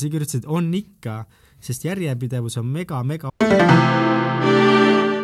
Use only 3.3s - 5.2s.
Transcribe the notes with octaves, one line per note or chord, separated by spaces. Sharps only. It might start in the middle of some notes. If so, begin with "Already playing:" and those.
A3
G3
F3
C3 E3 A3 C4 F4
A3 D4 G4 D5